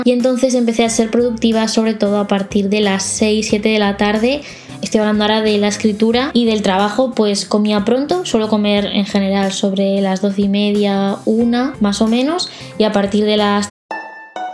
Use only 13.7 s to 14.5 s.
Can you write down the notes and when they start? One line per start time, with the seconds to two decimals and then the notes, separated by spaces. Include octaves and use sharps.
13.91 A5
14.36 F#5